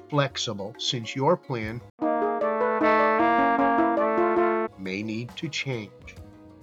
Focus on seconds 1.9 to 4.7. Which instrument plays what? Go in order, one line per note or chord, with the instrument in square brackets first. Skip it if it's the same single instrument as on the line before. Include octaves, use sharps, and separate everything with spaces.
[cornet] A#3 [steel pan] D#4
[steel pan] G#4
[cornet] A3 [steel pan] D5
[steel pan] B4
[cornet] A3 [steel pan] D#4
[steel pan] D5
[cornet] A#3 [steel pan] E4
[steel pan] C#4
[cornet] A#3 [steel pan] C#4
[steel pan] E4
[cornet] A3 [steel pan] D5
[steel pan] F4
[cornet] A3 [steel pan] F4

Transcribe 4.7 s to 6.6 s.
may need to change.